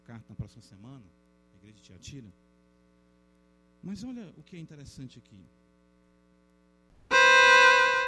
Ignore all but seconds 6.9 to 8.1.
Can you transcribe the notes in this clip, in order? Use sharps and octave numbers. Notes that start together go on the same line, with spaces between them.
B4 C5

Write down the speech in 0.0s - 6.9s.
carta na próxima semana, a igreja de Tiatira. Mas olha o que é interessante aqui.